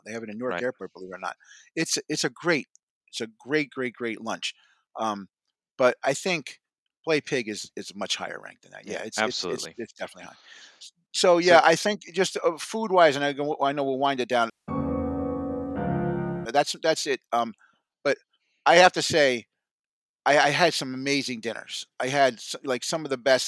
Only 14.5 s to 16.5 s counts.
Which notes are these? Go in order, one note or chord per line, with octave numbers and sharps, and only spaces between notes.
F#1 E2 C#4 B4 C5 C#6
C#2 D3 F3